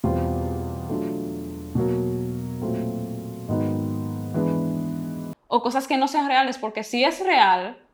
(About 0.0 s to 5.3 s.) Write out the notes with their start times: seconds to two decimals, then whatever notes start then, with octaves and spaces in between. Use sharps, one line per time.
0.04 E2 B2 G3 C4 F4
0.90 F#3 A3 D4 F4
1.75 B2 F#3 A#3
2.62 A#2 F#3 A3 C4 F4
3.48 G#2 D#3 F#3 B3 D#4
4.34 E3 G#3 B3 D4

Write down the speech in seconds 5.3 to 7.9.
o cosas que no sean reales, porque si es real,